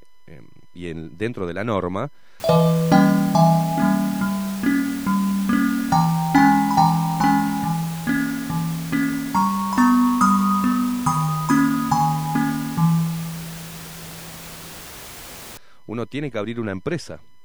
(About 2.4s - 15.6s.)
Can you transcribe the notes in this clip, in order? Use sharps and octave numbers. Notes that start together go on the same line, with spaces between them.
E5
E3 B4 D#5
G3 A#3 C#4 D#5 G5
E3 E5 G#5
G3 A#3 C#4
G3
A#3 C#4
G3
A#3 C#4
E3 G5 A#5
G#3 C#4 G#5 B5
B5
E3 G5 A#5
G#3 C#4 G#5 B5
E3
A#3 C#4
E3
A#3 C#4
G3 A#5 C#6
B5
B3 A#5 C#6
G3 B5 D#6
B3
D#3 B5 D#6
A#3 C#4 B5 D#6
D#3 G#5 B5
A#3 C#4
E3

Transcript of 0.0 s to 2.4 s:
em, y en- dentro de la norma